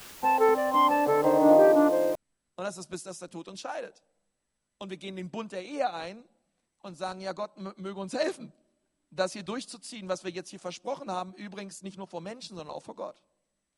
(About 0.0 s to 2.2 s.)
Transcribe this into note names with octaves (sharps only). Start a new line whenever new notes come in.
C4 A5
A4
C4
D5
D4 C6
C4 A5
D3 A4
D#3 C5
D#3 D4
F3
G4
D4
C5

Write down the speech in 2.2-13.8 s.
Und das ist, bis dass der Tod uns scheidet. Und wir gehen den Bund der Ehe ein und sagen, ja, Gott möge uns helfen, das hier durchzuziehen, was wir jetzt hier versprochen haben. Übrigens nicht nur vor Menschen, sondern auch vor Gott.